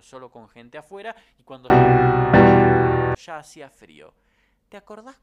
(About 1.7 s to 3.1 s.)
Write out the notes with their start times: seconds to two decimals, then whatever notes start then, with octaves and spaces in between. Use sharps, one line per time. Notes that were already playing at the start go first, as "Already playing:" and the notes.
Already playing: C2 B2 G3 F#4
2.33 E2 B2 G3 F#4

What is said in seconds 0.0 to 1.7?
solo con gente afuera y cuando